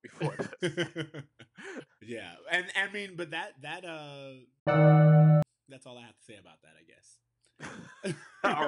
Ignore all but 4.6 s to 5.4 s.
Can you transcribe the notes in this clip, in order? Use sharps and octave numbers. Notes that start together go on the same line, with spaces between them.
D#3 D5 F#5 E6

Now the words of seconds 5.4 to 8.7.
that's all I have to say about that, I guess. all